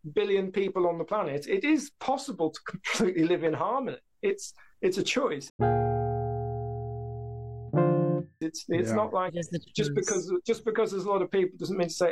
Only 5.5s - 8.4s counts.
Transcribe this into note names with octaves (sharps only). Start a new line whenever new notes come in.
D2 A#2 G#4 F5 G5
D3 E3 F3 D4 F4 C5